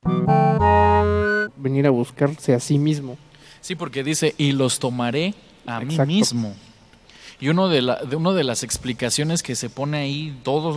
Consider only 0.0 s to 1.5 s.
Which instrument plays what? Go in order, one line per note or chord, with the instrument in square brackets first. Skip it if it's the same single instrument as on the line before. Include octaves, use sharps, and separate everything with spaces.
[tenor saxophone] B2 [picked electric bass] E3 F#3 [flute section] D6
[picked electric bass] D3 F3 [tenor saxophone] A3 [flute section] G5
[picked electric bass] F2 [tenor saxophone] G#3 [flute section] D#5 G#5 A#5
[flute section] F#6